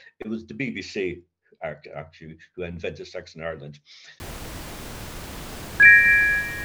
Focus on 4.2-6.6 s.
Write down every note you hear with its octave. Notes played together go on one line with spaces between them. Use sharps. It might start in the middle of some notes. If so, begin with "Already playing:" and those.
G#6 A#6 D7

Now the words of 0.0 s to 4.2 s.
It was the BBC actually who invented sex in Ireland,